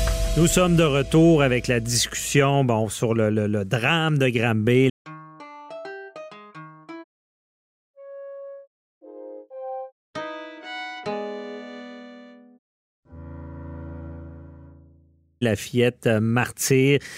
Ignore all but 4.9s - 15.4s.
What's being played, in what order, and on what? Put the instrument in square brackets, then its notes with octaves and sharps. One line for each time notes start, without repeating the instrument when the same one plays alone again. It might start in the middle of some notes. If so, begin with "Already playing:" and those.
[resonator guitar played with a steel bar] D#3
D4
E5
G4
D#5
G#3
D#3
E4
[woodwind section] C#5
[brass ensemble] D#4 F4 G#4 A#4 C5
C5 G5
[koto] D#4 [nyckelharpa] E4 B4
[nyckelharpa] F#5 B5
[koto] G#3 [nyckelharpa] B3 D5
[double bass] E2 C#3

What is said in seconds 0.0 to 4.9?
Nous sommes de retour avec la discussion bon, sur le, le- le drame de Granby,